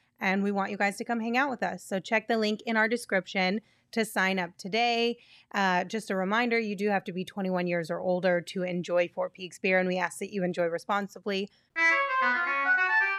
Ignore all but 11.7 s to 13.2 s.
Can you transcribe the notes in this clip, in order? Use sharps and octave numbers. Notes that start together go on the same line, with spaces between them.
E4
C#5
C5
B3
F4
C#4
F#5
F#4
A5
G4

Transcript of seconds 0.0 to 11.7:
and we want you guys to come hang out with us. So check the link in our description to sign up today. Uh, just a reminder you do have to be 21 years or older to enjoy Four Peaks beer, and we ask that you enjoy responsibly.